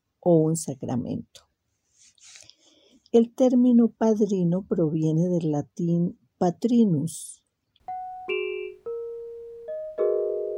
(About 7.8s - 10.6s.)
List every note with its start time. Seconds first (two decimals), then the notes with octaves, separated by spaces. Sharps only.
7.88 F#5
8.28 F#4 G#4 D7 E7 F7
8.86 A#4
9.68 D#5
9.98 F#4 G#4 A#4 B4 D#5